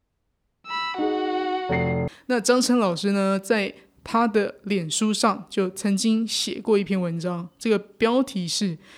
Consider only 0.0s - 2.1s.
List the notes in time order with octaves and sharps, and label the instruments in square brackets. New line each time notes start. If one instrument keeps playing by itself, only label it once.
[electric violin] B5 E6
[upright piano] D#4 G#4 [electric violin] F#4 F#5
[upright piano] F1 C7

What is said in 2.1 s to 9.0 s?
那张晨老师呢，在他的脸书上就曾经写过一篇文章，这个标题是